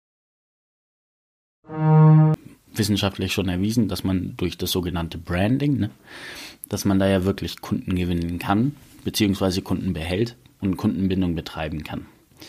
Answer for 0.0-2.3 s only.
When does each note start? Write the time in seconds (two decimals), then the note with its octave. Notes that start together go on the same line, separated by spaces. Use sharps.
1.69 D#3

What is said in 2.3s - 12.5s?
wissenschaftlich schon erwiesen, dass man durch das sogenannte Branding, ne, dass man da ja wirklich Kunden gewinnen kann, beziehungsweise Kunden behält und Kundenbindung betreiben kann.